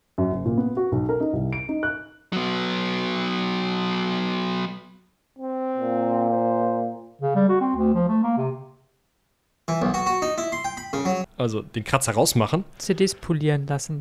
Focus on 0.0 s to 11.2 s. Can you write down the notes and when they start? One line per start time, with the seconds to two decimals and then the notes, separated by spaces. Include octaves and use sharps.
0.18 F#2
0.32 F#1
0.45 A#2
0.57 B3
0.77 F#4
0.92 B1
1.09 A#4
1.20 D#4
1.33 C2
1.53 D7
1.69 D#4
1.83 F#6
2.33 F#3 B3
5.39 C4
5.78 A#2
6.31 C5
7.21 C#3
7.35 G3
7.49 F#4
7.60 C4
7.76 D2
7.94 F3
8.08 A3
8.23 A#3
8.37 C3
9.68 E3
9.82 B1
9.94 F#4
10.06 F#4
10.22 D#4
10.38 E4
10.52 C6
10.64 G5
10.77 B5
10.93 C#3
11.05 F#3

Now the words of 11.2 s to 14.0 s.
Also den Kratzer rausmachen. CDs polieren lassen.